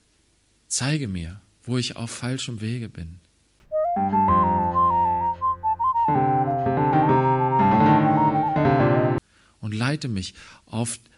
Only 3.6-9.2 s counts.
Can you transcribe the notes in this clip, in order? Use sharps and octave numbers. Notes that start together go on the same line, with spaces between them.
D#5
F5
G2 G5
G2 A5
F2 C6
A#5
A5
C6
A#5
A5
A#5
C6
A5
A#5
C6
A#5
D3 A5
C3 G5
F5
C3
D3 A5
D#3 G5
A5
C3 A#5
A#5
A5
A#5
G2 A5
A2
D3
D#3
G5
A#5
G5
A5
G5
D3 D#5
C3 F5
A#2 D5
D#5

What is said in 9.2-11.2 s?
und leite mich auf